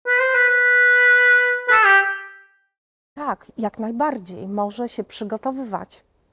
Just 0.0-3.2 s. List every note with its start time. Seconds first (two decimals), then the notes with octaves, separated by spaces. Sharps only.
0.07 B4
0.21 C5
0.35 B4
0.49 B4
1.68 B4
1.71 A4
1.85 G4